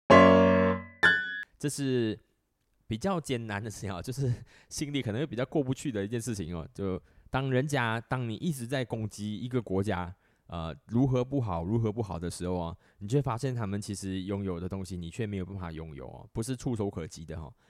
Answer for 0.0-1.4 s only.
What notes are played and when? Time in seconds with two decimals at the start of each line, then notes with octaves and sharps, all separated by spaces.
0.10 F#2 A#3 C#5 D5 C6 B6
1.03 F#6 G#6 A6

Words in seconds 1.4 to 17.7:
这是比较艰难的事情啊，就是心里可能会比较过不去的一件事情哦。就当人家当你一直在攻击一个国家，呃，如何不好，如何不好的时候啊，你却发现他们其实拥有的东西，你却没有办法拥有哦，不是触手可及的哈。